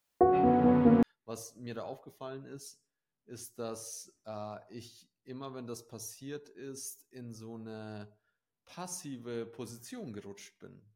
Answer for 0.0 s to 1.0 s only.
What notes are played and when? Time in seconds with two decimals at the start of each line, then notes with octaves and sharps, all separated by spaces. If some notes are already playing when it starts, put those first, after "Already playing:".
0.21 F#2 D3 F#3 C#4 F#4
0.43 B3
0.64 B3
0.85 A#3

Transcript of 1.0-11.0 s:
was mir da aufgefallen ist, ist, dass äh, ich immer, wenn das passiert ist, in so eine passive Position gerutscht bin.